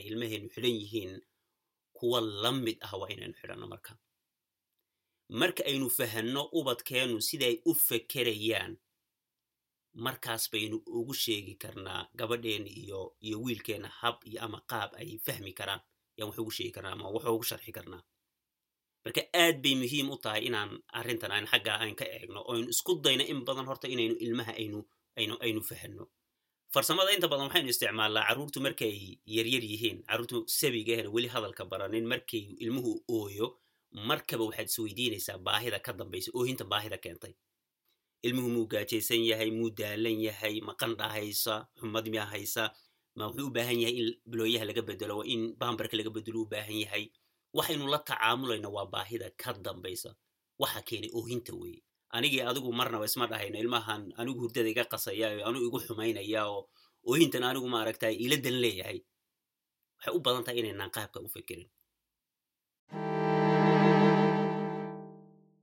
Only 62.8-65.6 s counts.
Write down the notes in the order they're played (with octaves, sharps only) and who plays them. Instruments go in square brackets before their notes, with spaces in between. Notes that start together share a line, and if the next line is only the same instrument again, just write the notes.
[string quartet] D#3 G3 E4 G4 A4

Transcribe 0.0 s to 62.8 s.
ilmaheennu xidhan yihiin kuwa la mid ah waa inaynu xidhanno marka. Marka aynu fahanno ubadkeennu siday u fakerayaan markaas baynu ugu sheegi karnaa gabadheenna iyo iyo wiilkeenna hab iyo ama qaab ay fahmi karaan yaan wax ugu sheegi karnaa ama wax ugu sharxi karnaa. Marka aad bay muhiim u tahay inaan arrintan aan xaggaa aan ka eegno oo aynu isku dayno in badan horta inaynu ilmaha aynu aynu aynu fahanno farsamada inta badan waxaynu isticmaalnaa carruurtu markay yaryar yihiin carruurtu sabigaahna weli hadalka baranin markay ilmuhu ooyo markaba waxaad isweydiinaysaa baahida ka dambaysa oohinta baahida keentay. Ilmuhu muu gaajaysan yahay muu daalan yahay ma qandha xumad miya haysa ma wuxuu u baahan yahay in bilooyaha laga bedelo in bambarka laga bedelo u baahan yahay. Waxaynu la tacaamulayna waa baahida ka dambaysa. Waxa keenay oohinta weeye. Anigii adigu marnaba isma dhahayno ilmahan anigu hurdada iga qasaya oo anigu igu xumaynaya oo oohintan anigu maaragtay ila dan leeyahay. Waxay u badan tahay inaynaan qaabka u fekerin